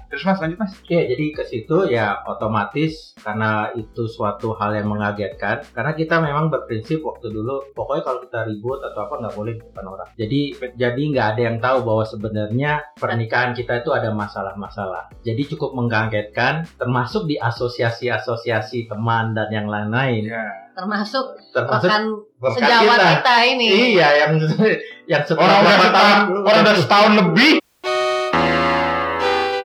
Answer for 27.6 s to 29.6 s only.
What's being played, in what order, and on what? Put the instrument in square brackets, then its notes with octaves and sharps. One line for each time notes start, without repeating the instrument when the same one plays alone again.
[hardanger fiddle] F#4 D#5
[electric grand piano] E2 [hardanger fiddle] C#4 F4
[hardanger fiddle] G4 B4